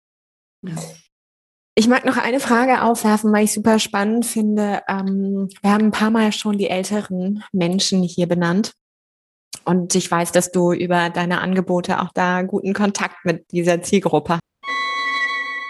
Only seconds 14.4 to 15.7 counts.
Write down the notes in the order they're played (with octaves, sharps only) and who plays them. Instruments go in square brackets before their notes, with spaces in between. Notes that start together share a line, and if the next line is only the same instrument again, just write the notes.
[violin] C#6 B6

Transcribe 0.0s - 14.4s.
Ja. Ich mag noch eine Frage aufwerfen, weil ich super spannend finde. Ähm, wir haben ein paar Mal schon die älteren Menschen hier benannt. Und ich weiß, dass du über deine Angebote auch da guten Kontakt mit dieser Zielgruppe